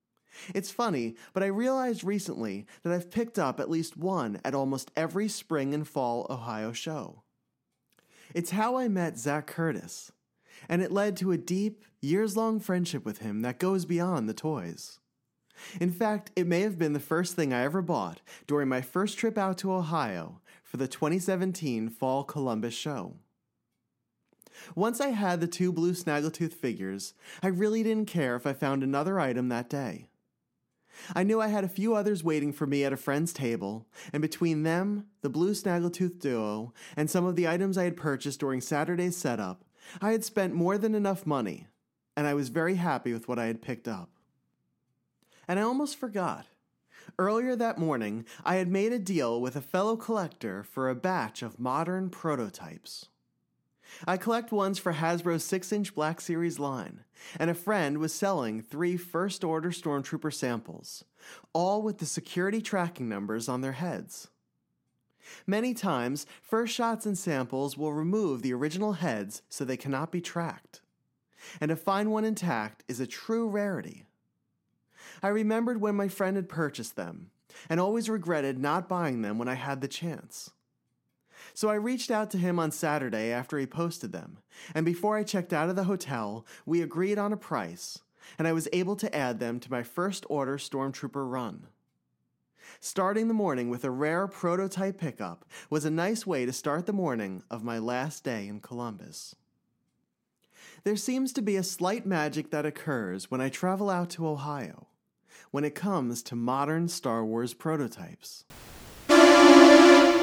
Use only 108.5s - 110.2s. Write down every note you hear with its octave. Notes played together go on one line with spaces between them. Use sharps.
C#4 D4 E4 F4 D5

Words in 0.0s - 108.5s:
It's funny, but I realized recently that I've picked up at least one at almost every spring and fall Ohio show. It's how I met Zach Curtis, and it led to a deep, years long friendship with him that goes beyond the toys. In fact, it may have been the first thing I ever bought during my first trip out to Ohio for the 2017 Fall Columbus show. Once I had the two blue snaggletooth figures, I really didn't care if I found another item that day. I knew I had a few others waiting for me at a friend's table, and between them, the blue snaggletooth duo, and some of the items I had purchased during Saturday's setup, I had spent more than enough money, and I was very happy with what I had picked up. And I almost forgot. Earlier that morning, I had made a deal with a fellow collector for a batch of modern prototypes. I collect ones for Hasbro's 6 inch Black Series line, and a friend was selling three first order Stormtrooper samples, all with the security tracking numbers on their heads. Many times, first shots and samples will remove the original heads so they cannot be tracked. And to find one intact is a true rarity. I remembered when my friend had purchased them, and always regretted not buying them when I had the chance. So I reached out to him on Saturday after he posted them, and before I checked out of the hotel, we agreed on a price, and I was able to add them to my first order Stormtrooper run. Starting the morning with a rare prototype pickup was a nice way to start the morning of my last day in Columbus. There seems to be a slight magic that occurs when I travel out to Ohio, when it comes to modern Star Wars prototypes.